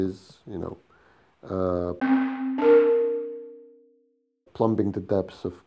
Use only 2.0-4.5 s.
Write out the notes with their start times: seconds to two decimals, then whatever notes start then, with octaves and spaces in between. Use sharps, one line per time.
2.01 C4
2.58 D4 A#4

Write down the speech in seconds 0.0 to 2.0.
is you know uh,